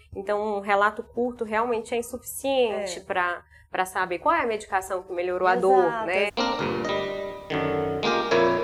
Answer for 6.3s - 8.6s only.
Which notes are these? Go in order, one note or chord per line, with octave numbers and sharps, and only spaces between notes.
A#3 C4 D4 A#4
D2 G2 A#2
G3 D#5
F#2 D3 D#3
G#3 A#3 F4 G4 A#4
F2 A#2 A#3 E4 C#5